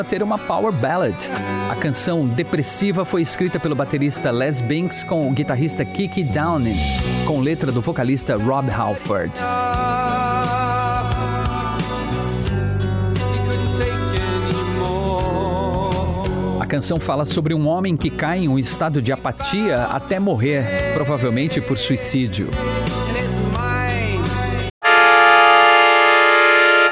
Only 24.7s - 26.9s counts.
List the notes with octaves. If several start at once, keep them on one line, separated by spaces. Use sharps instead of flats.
F4 G#4 A4 D5 D#5 F5